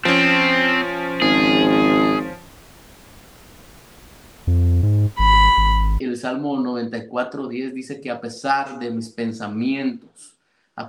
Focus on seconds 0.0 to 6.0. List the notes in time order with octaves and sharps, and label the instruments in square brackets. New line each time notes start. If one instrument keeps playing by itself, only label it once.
[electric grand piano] F3 C#4 [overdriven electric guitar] C4
[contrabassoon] G#1 [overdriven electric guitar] G#4
[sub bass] F2
G#2
[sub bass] G#1 [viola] B5
[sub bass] G#1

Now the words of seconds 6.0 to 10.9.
el Salmo 94, 10 dice que a pesar de mis pensamientos, A